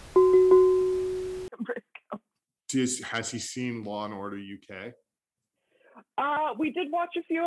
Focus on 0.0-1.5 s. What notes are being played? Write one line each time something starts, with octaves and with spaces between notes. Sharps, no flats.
F#4
F#4
F#4